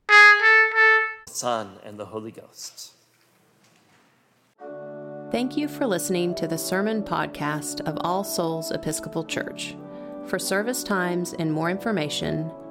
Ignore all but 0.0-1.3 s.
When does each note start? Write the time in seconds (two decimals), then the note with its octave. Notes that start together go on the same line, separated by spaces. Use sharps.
0.09 G#4
0.42 A4
0.74 A4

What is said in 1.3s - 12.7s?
Son, and the Holy Ghost. Thank you for listening to the sermon podcast of All Souls Episcopal Church. For service times and more information,